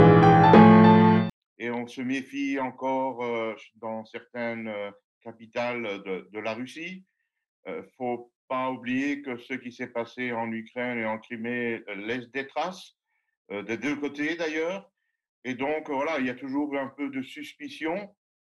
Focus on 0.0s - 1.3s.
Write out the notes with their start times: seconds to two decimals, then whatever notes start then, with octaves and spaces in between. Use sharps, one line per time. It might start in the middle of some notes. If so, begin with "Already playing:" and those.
Already playing: A#1 G#2 E3
0.23 G5
0.44 A5
0.53 A2 F3 A3 G#5
0.84 A5